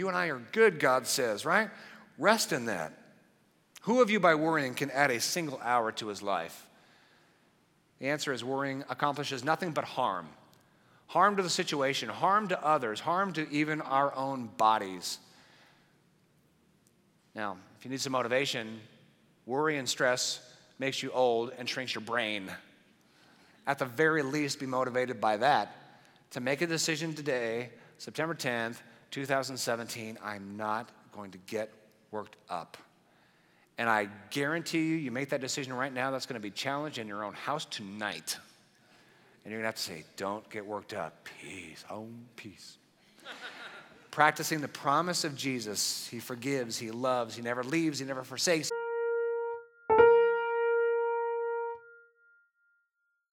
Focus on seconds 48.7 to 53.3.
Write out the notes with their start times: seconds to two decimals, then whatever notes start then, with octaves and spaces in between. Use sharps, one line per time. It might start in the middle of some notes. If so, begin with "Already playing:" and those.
Already playing: A#4
49.90 A4
49.98 A#4